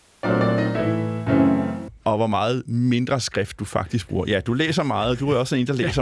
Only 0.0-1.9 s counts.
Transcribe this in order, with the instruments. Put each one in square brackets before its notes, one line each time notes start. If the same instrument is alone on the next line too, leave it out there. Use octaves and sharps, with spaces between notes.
[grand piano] A#2 F#3 A3 C4 D4 D5
D4 D5
D#4 D#5
A2 E3 A3 E4 E5
F#2 C#3 E3 A3 C4